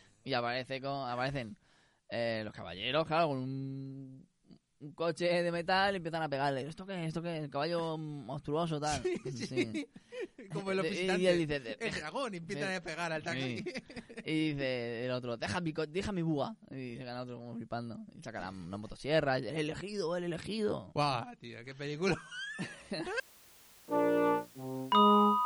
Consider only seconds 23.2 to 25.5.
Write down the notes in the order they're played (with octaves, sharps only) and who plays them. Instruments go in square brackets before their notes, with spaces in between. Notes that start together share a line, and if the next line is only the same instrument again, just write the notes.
[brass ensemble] A#1 D4 A#4
C3
[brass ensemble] G#3 [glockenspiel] B5 D#6